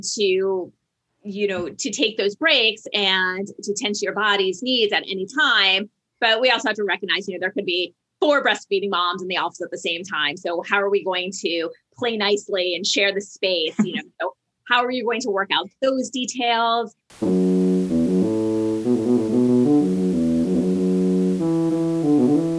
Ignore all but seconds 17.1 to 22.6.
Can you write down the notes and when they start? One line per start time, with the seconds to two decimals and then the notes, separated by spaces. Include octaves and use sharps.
17.22 A2
17.25 F#2
17.89 E2
18.06 F#2
18.21 A2
18.85 B2
18.96 A2
19.06 B2
19.17 A2
19.29 A2
19.32 B2
19.48 B2
19.65 D3
19.81 F#2
19.96 F#2
20.12 E2
20.44 F#2
20.55 E2
20.60 F#2
20.75 F#2
21.40 E3
21.71 E3
22.03 D3
22.19 B2
22.27 D3
22.35 E3